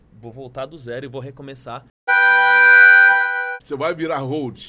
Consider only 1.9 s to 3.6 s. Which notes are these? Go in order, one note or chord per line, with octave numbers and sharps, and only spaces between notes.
B4 G5